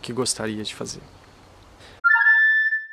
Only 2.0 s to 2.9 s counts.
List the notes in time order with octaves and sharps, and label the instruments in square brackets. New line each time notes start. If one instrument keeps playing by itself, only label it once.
[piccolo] F6
A6
A#5
G#6
A6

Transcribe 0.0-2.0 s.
que gostaria de fazer?